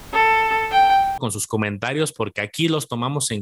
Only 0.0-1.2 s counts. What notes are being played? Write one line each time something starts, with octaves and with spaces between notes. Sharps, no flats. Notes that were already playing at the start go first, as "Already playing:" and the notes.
A4
G5